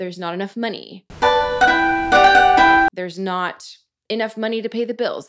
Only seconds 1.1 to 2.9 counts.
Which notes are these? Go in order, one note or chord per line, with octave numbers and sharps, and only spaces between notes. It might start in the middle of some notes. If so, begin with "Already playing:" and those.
B4 D5 A5
F#5
E4 G5
G4 D5 F#5
G5
F#5
E4 G5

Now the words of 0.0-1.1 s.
There's not enough money.